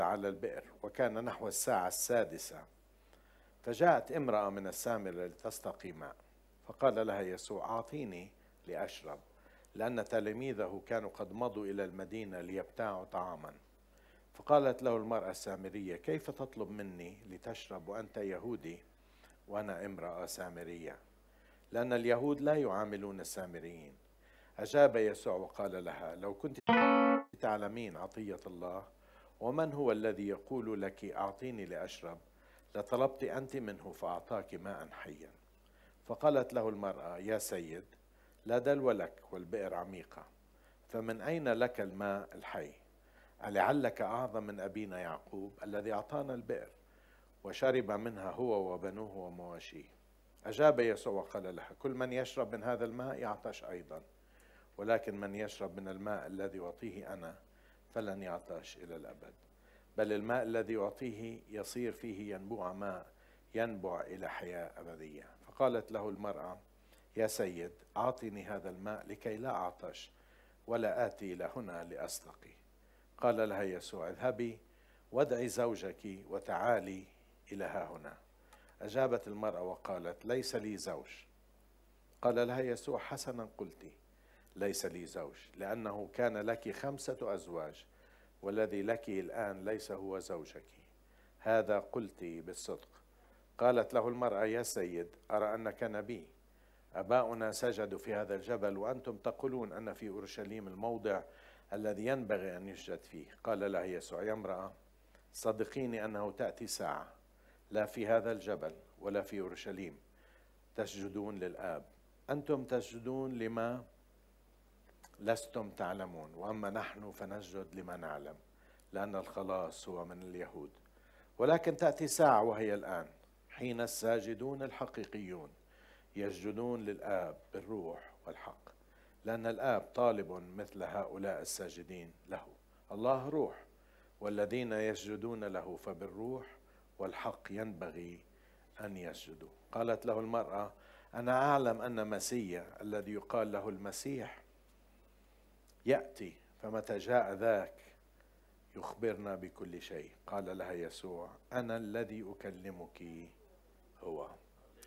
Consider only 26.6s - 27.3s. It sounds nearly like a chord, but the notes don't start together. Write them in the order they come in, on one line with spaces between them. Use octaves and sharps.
A#3 B4 A4 C#4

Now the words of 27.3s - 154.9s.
تعلمين عطية الله ومن هو الذي يقول لك أعطيني لأشرب؟ لطلبت أنت منه فأعطاك ماء حيا. فقالت له المرأة يا سيد لا دلو لك والبئر عميقة فمن أين لك الماء الحي؟ ألعلك أعظم من أبينا يعقوب الذي أعطانا البئر وشرب منها هو وبنوه ومواشيه. أجاب يسوع وقال لها كل من يشرب من هذا الماء يعطش أيضا ولكن من يشرب من الماء الذي أعطيه أنا فلن يعطش إلى الأبد. بل الماء الذي أعطيه يصير فيه ينبوع ماء ينبع إلى حياة أبدية. فقالت له المرأة يا سيد أعطني هذا الماء لكي لا أعطش ولا آتي إلى هنا لأستقي قال لها يسوع اذهبي وادعي زوجك وتعالي إلى ها هنا. أجابت المرأة وقالت ليس لي زوج. قال لها يسوع حسنا قلت ليس لي زوج لأنه كان لك خمسة أزواج والذي لك الآن ليس هو زوجك. هذا قلت بالصدق. قالت له المرأة يا سيد أرى أنك نبي. أباؤنا سجدوا في هذا الجبل وأنتم تقولون أن في أورشليم الموضع الذي ينبغي أن يسجد فيه. قال لها يسوع يا امرأة صدقيني أنه تأتي ساعة. لا في هذا الجبل ولا في أورشليم تسجدون للآب. أنتم تسجدون لما؟ لستم تعلمون وأما نحن فنسجد لما نعلم لأن الخلاص هو من اليهود. ولكن تأتي ساعة وهي الآن حين الساجدون الحقيقيون يسجدون للآب بالروح والحق لأن الآب طالب مثل هؤلاء الساجدين له. الله روح والذين يسجدون له فبالروح والحق ينبغي أن يسجدوا. قالت له المرأة أنا أعلم أن مسيا الذي يقال له المسيح يأتي فمتى جاء ذاك؟ يخبرنا بكل شيء. قال لها يسوع أنا الذي أكلمك هو.